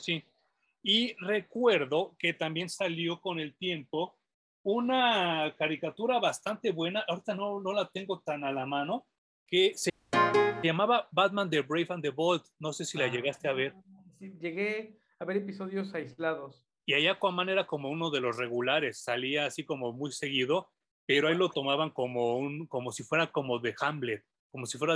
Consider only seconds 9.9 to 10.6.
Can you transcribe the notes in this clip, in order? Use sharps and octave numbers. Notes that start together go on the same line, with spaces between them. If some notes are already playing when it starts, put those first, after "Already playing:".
A#2 F3 G#3 F4
G#3 G#4